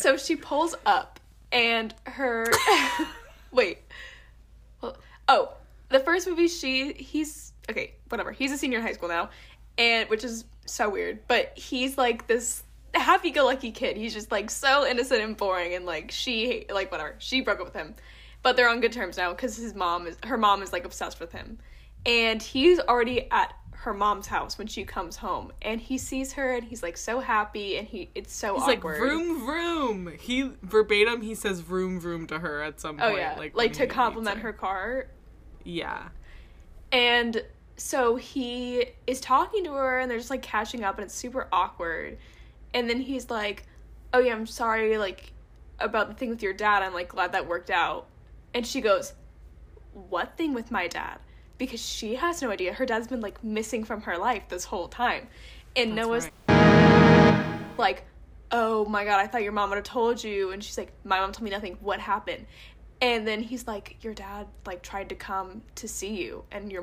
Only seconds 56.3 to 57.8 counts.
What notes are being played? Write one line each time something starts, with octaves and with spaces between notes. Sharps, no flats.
E2 A#2 D#3 G#3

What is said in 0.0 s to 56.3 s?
so she pulls up and her wait Well, oh the first movie she he's okay whatever. He's a senior in high school now and which is so weird but he's like this happy-go-lucky kid. He's just like so innocent and boring and like she like whatever. She broke up with him. But they're on good terms now because his mom is her mom is like obsessed with him. And he's already at her mom's house when she comes home and he sees her and he's like so happy and he it's so He's awkward. like vroom vroom. He verbatim he says vroom vroom to her at some oh point. yeah. like, like, to compliment her car Yeah. And so he is talking to her and they're just like catching up and it's super awkward. And then he's like, Oh yeah, I'm sorry, like about the thing with your dad. I'm like glad that worked out. And she goes, What thing with my dad? Because she has no idea. Her dad's been like missing from her life this whole time. And That's Noah's right.